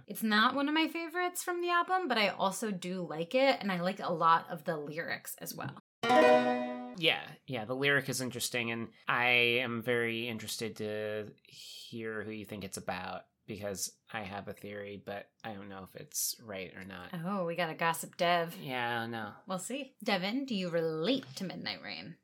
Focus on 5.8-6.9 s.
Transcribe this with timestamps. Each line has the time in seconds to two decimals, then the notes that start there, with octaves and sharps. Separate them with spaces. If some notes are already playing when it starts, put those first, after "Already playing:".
6.03 A#3
6.09 B3
6.15 D#4
6.22 B4
6.28 B3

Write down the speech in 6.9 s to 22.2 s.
Yeah. Yeah. The lyric is interesting, and I am very interested to hear who you think it's about because I have a theory, but I don't know if it's right or not. Oh, we got a gossip dev. Yeah, I don't know. We'll see. Devin, do you relate to Midnight Rain?